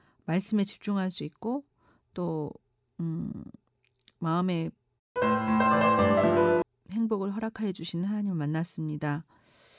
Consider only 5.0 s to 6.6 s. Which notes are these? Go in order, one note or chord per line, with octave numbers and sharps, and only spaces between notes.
B4
A2 C5
A2
C5
E3 D5
C5
G2 D5
E5
F3
B4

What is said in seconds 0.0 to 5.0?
말씀에 집중할 수 있고 또 음, 마음의